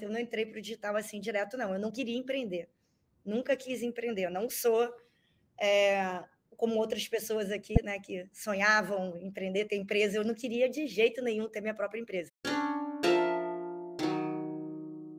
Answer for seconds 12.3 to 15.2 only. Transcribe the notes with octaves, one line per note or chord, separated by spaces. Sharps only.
C#4 D4
F3 A#4 E5 A5
D#3 F#3